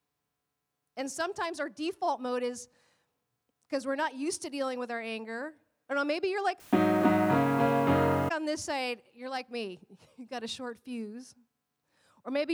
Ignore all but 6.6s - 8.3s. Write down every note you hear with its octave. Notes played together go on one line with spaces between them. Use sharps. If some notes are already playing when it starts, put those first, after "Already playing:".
G#2 F#3 D#4
G#2 F#3 D#4
C#3 A#3 C#4
C#3 A#3 C#4
F#2 C#3 A#3 D#4